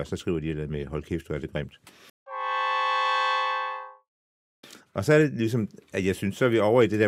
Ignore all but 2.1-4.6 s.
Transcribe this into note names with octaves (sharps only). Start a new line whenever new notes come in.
G#4 C5 G5 A5 B5 C#6